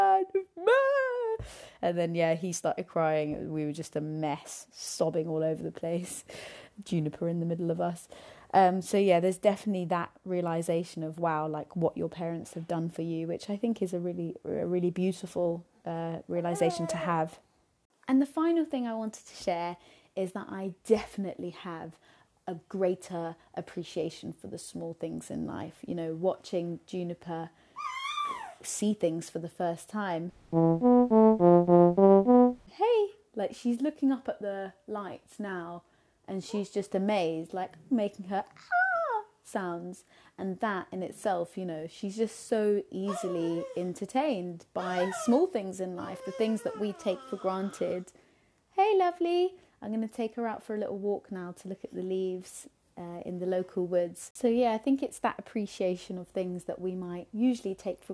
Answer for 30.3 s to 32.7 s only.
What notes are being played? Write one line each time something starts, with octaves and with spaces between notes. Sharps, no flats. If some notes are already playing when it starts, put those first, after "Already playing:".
E3
B3
A3
F3
F3
G3
B3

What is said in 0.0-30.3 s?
And then, yeah, he started crying. We were just a mess, sobbing all over the place. Juniper in the middle of us. Um, so yeah, there's definitely that realization of wow, like what your parents have done for you, which I think is a really, a really beautiful uh, realization to have. And the final thing I wanted to share is that I definitely have a greater appreciation for the small things in life. You know, watching Juniper see things for the first time.